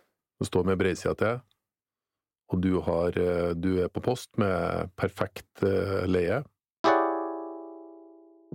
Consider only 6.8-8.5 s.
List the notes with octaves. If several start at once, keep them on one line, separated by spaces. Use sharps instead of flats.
E4 G4 G#4 C#5 D5 F#5